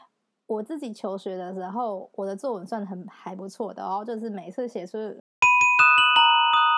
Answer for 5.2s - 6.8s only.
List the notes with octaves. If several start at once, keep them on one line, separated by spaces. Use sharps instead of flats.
B5 D#7
D#7
D#6 F#6 E7
F#7
A#5 F#7
D#6 F#6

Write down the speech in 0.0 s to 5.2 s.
我自己求学的时候，我的作文算很还不错的哦，就是每次写出，